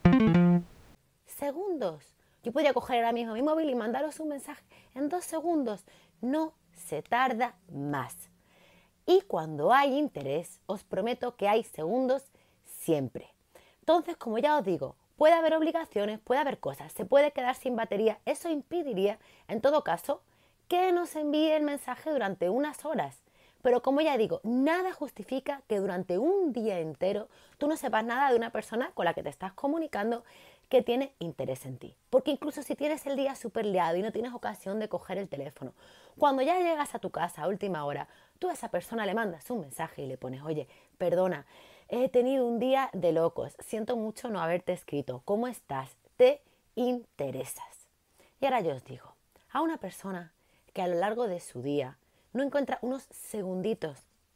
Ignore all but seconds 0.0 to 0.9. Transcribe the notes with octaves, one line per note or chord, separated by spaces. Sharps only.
F3
C4
A3
E3
F3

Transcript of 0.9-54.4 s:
Segundos. Yo podría coger ahora mismo mi móvil y mandaros un mensaje en dos segundos. No se tarda más. Y cuando hay interés, os prometo que hay segundos siempre. Entonces, como ya os digo, puede haber obligaciones, puede haber cosas, se puede quedar sin batería. Eso impediría, en todo caso, que nos envíe el mensaje durante unas horas. Pero como ya digo, nada justifica que durante un día entero tú no sepas nada de una persona con la que te estás comunicando que tiene interés en ti. Porque incluso si tienes el día súper liado y no tienes ocasión de coger el teléfono, cuando ya llegas a tu casa a última hora, tú a esa persona le mandas un mensaje y le pones, oye, perdona, he tenido un día de locos, siento mucho no haberte escrito, ¿cómo estás? Te interesas. Y ahora yo os digo, a una persona que a lo largo de su día no encuentra unos segunditos